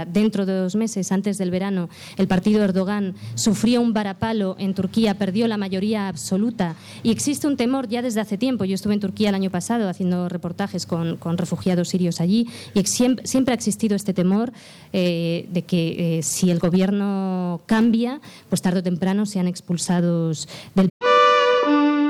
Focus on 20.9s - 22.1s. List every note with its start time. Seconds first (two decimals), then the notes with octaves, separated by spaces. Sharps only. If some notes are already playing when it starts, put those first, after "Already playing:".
21.03 B4 D5
21.66 D4